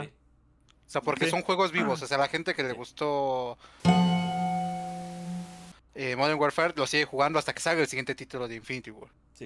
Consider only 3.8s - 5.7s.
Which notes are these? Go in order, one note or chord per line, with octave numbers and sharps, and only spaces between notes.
F3 F#5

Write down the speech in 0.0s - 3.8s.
Sí. O sea, porque Sí. son juegos vivos. O sea, la gente que le gustó